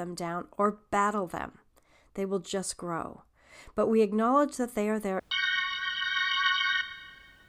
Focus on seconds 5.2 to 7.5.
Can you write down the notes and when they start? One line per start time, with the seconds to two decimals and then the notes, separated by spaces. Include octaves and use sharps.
5.31 C#6 F#6 G6 A#6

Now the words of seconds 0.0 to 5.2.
them down or battle them. They will just grow. But we acknowledge that they are there